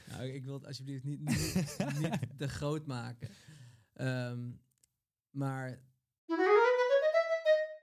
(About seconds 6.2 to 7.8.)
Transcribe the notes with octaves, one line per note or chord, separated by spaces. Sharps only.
E4
F#4
G#4
A#4
B4
B4
C#5
D#5
E5
E5
D#5